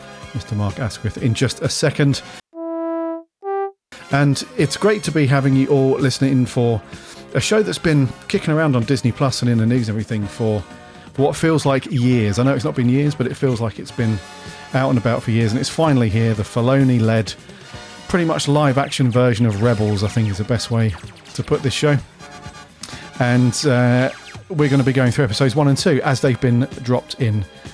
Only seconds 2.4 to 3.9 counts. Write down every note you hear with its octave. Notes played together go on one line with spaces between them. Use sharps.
E4
G4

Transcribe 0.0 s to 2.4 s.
Mr. Mark Asquith, in just a second.